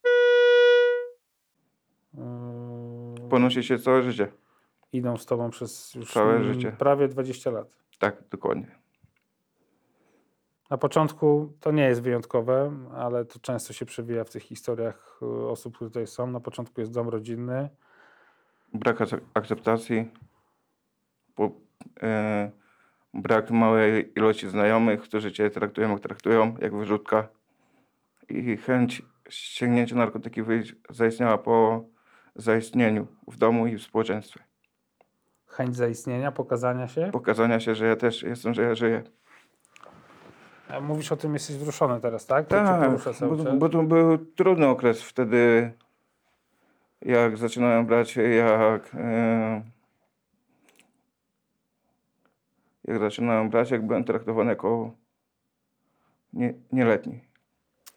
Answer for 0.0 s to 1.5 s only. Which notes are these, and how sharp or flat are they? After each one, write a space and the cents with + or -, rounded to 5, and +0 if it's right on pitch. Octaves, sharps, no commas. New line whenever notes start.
B4 -30